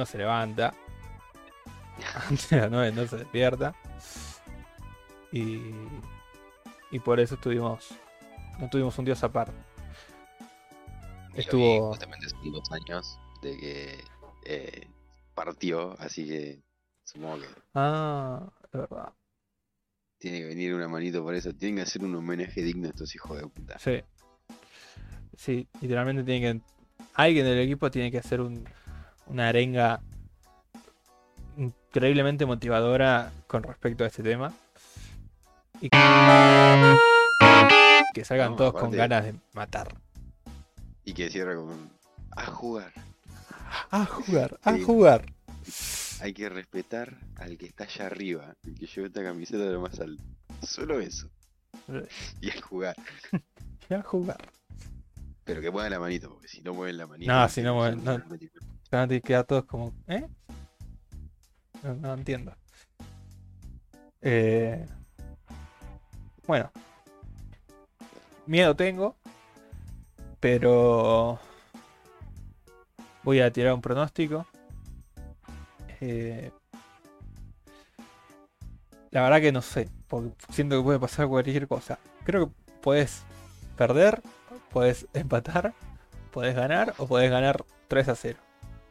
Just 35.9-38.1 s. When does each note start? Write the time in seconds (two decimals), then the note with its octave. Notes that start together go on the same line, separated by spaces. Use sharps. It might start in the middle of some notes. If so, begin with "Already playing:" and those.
35.94 C#3 D4
36.28 G#4 D5 E5
36.82 A#4 F6
37.41 A2 C#4 D#4 E4 A#4
37.70 D4 G#4 G5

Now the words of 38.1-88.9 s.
que salgan No, todos con ganas de matar. Y que cierra con. A jugar. A jugar, a Sí. jugar. Hay que respetar al que está allá arriba. El que lleva esta camiseta de lo más alto. Solo eso. Y a jugar. Y a jugar. Pero que muevan la manito, porque si no mueven la manito. No, si no mueven- no. Van a quedar todos como. ¿Eh? No, no entiendo. Eh, bueno. Miedo tengo. Pero. Voy a tirar un pronóstico. Eh, la verdad que no sé. Porque siento que puede pasar cualquier cosa. Creo que puedes perder. Puedes empatar. Puedes ganar. O puedes ganar 3 a 0.